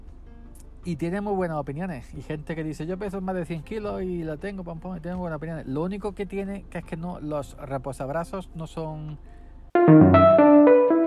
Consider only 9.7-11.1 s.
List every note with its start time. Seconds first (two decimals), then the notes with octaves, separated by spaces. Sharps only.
9.75 F4
9.88 D#3
10.01 F#2
10.14 E5
10.38 D4
10.67 B4
10.90 E4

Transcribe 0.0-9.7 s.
Y tiene muy buenas opiniones. Y gente que dice, yo peso más de 100 kilos y la tengo, pam, pam, y tengo buenas opiniones. Lo único que tiene que es que no, los reposabrazos no son,